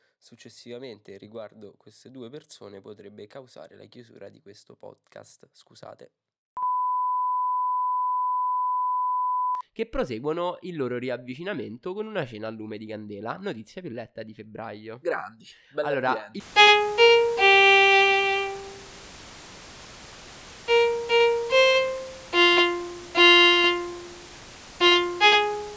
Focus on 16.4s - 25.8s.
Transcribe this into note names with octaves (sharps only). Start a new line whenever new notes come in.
G#4
A#4
G4
A#4
A#4
C5
F4
F4
F4
G#4